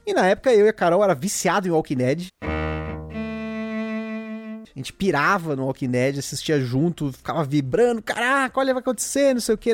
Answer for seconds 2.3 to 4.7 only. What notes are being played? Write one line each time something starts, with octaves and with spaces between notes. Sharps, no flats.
D#2
A3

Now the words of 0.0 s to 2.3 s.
E na época eu e a Carol era viciado em Walking Dead.